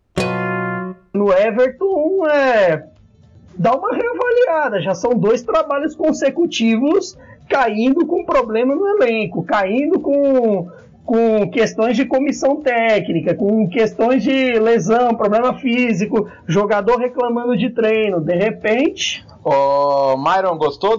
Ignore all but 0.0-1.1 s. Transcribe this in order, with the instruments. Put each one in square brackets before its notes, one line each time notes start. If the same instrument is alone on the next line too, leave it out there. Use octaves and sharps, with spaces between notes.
[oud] B2 B4 [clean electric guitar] F#3 [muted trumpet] F4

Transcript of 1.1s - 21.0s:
no Everton, é dar uma reavaliada. Já são dois trabalhos consecutivos caindo com problema no elenco, caindo com, com questões de comissão técnica, com questões de lesão, problema físico, jogador reclamando de treino. De repente, Ô, Myron, gostou